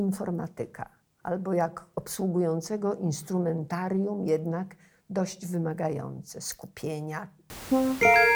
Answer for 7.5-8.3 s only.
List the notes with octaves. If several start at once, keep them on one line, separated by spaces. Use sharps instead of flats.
C4
A4 A#4 F5 C7 D7
A#5 G#6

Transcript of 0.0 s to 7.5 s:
informatyka, albo jak obsługującego instrumentarium, jednak dość wymagające skupienia,